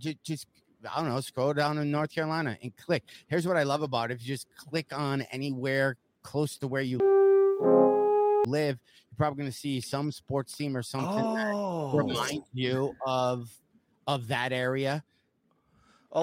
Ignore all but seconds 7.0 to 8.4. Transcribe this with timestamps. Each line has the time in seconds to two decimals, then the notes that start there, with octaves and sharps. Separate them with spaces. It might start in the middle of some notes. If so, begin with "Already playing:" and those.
Already playing: G4
7.59 C#3 F3 G#3 C4 G#4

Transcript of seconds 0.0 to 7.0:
j- just I don't know, scroll down in North Carolina and click. Here's what I love about it. If you just click on anywhere close to where you